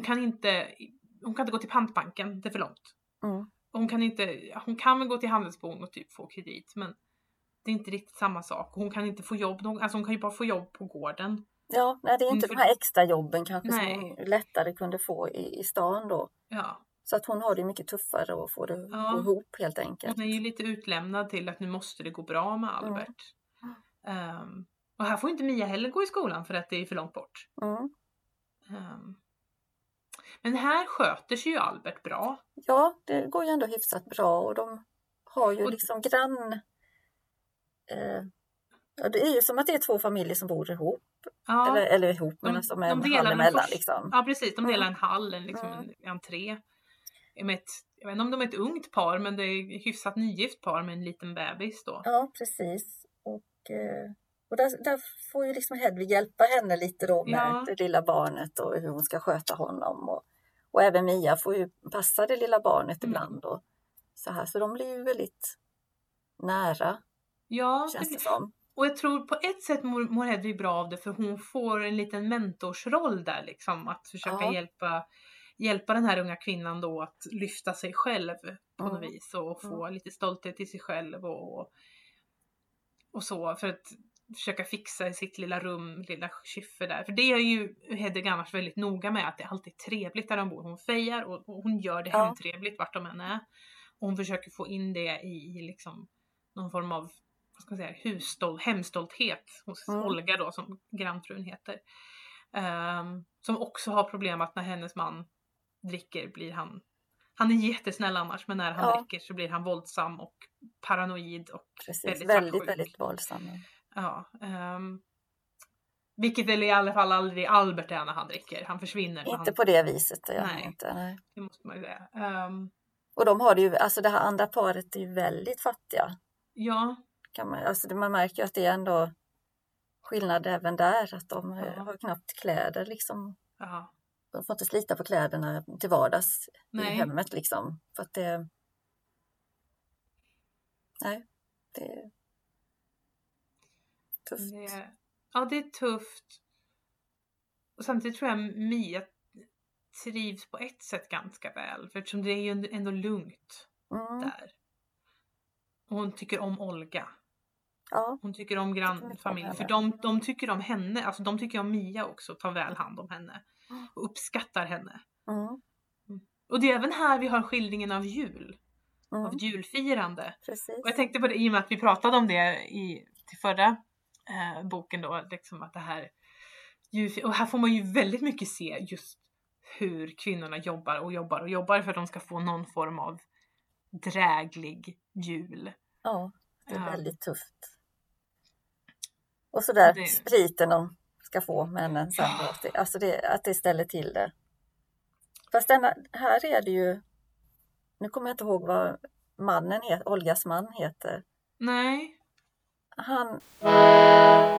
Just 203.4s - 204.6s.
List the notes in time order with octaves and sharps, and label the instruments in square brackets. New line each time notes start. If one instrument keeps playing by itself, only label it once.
[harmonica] E3 G#3 E5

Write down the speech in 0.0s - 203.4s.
kan inte, hon kan inte gå till pantbanken, det är för långt. Mm. Hon kan inte, hon kan väl gå till Handelsbon och typ få kredit, men det är inte riktigt samma sak. Hon kan inte få jobb, alltså hon kan ju bara få jobb på gården. Ja, nej, det är inte de här extra jobben kanske Nej. som hon lättare kunde få i, i stan då. Ja, Så att hon har det mycket tuffare att få det Ja. gå ihop helt enkelt. hon är ju lite utlämnad till att nu måste det gå bra med Albert. Ehm, och här får inte Mia heller gå i skolan för att det är för långt bort. Mm. Ehm, men här sköter sig ju Albert bra. Ja, det går ju ändå hyfsat bra och de har ju Och- liksom grann... Eh, det är ju som att det är två familjer som bor ihop. Ja, Eller, eller ihop, men De- alltså med de en hall emellan. Liksom. ja precis, de delar Mm. en hall, en, liksom Mm. en entré. Med ett, jag vet inte om de är ett ungt par, men det är ett hyfsat nygift par med en liten bebis då. Ja, precis. Och, eh, och där, där får ju liksom Hedvig hjälpa henne lite då med Ja. det lilla barnet och hur hon ska sköta honom. Och, och även Mia får ju passa det lilla barnet Mm. ibland. Och så, här. så de blir ju väldigt nära, Ja, det känns blir, det som. och jag tror på ett sätt mår, mår Hedvig bra av det för hon får en liten mentorsroll där liksom. Att försöka Ja. hjälpa, hjälpa den här unga kvinnan då att lyfta sig själv på något Mm. vis och få lite stolthet i sig själv och, och så för att försöka fixa i sitt lilla rum, lilla kyffe där. För det är ju Hedvig annars väldigt noga med att det alltid är trevligt där de bor. Hon fejar och, och hon gör det Ja. hemtrevligt vart de än är. Och hon försöker få in det i, i liksom någon form av vad ska man säga, husstol, hemstolthet hos Mm. Olga då som grannfrun heter. Ehm, som också har problem att när hennes man dricker blir han han är jättesnäll annars men när han Ja. dricker så blir han våldsam och paranoid och Precis. väldigt Väldigt, svartsjuk. väldigt våldsam. Ja. ehm, vilket väl i alla fall aldrig Albert är när han dricker. Han försvinner. Inte han, på det viset. Han Nej. inte, nej. Det måste man ju säga. Ehm, Och de har det ju, alltså det här andra paret är ju väldigt fattiga. ja, Kan man, alltså man märker att det är ändå skillnad även där. Att de Ja. har knappt kläder liksom. ja. De får inte slita på kläderna till vardags i Nej. hemmet liksom. För att det... Nej, det är tufft. Det, ja, det är tufft. Och samtidigt tror jag Mia trivs på ett sätt ganska väl. För eftersom det är ju ändå lugnt Mm, där. Och hon tycker om Olga. Ja, Hon tycker om grannfamiljen. För de, de tycker om henne, alltså de tycker om Mia också, tar väl hand om henne. Och uppskattar henne. mm, Och det är även här vi har skildringen av jul. Av mm, julfirande. precis. Och jag tänkte på det i och med att vi pratade om det i till förra eh, boken då, liksom att det här och här får man ju väldigt mycket se just hur kvinnorna jobbar och jobbar och jobbar för att de ska få någon form av dräglig jul. Ja, det är Ja. väldigt tufft. Och så där Det- spriten de ska få männen sen. Det- Alltså det, att det ställer till det. Fast denna, här är det ju, nu kommer jag inte ihåg vad mannen heter, Olgas man heter. Nej. Han,